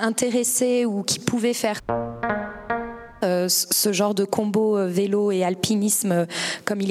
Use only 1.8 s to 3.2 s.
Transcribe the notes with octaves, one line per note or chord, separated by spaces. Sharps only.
A#2
A#3
G#3
A#3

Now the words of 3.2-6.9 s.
euh, ce genre de combo euh, vélo et alpinisme, euh, comme il